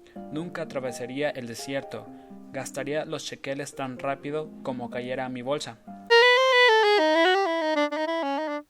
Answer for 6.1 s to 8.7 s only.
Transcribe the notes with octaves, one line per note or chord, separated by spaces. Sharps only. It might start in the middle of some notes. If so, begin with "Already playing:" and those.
A#4
B4
C5
B4
A4
G#4
D#4
E4
F#4
G4
E4
D#4
D4
D4
D#4
E4
C#4
D#4
D4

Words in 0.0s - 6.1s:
Nunca atravesaría el desierto, gastaría los chequeles tan rápido como cayera a mi bolsa